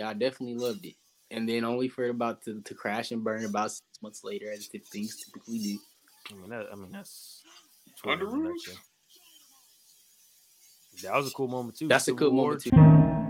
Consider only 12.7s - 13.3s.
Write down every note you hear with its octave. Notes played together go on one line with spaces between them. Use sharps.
D#3 A3 C4 C#4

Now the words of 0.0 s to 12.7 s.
I definitely loved it. And then only for it about to, to crash and burn about six months later, as the things typically do. I mean, that, I mean that's Under Twitter in a Rouge? nutshell. That was a cool moment too. That's a cool War moment, too.